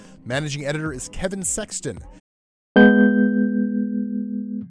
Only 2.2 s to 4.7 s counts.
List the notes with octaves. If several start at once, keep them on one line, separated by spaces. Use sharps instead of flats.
G#3 B3 G6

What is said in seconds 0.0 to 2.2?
Managing editor is Kevin Sexton.